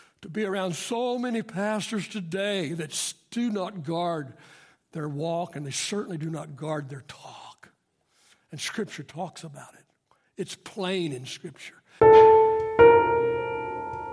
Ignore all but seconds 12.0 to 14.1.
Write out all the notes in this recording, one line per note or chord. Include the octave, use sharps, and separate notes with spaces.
A4
A#4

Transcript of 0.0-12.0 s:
to be around so many pastors today that do not guard their walk, and they certainly do not guard their talk. And Scripture talks about it. It's plain in Scripture.